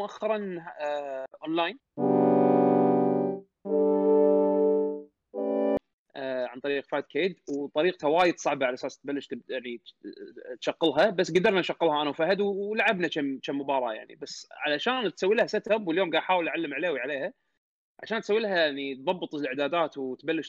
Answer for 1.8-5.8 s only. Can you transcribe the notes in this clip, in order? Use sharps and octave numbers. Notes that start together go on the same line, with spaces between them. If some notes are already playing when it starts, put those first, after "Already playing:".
C#3 F#3 B3 D4 G4
G3 D4 A4 D5
A3 C#4 G4 B4 D5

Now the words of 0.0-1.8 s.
مؤخرا اونلاين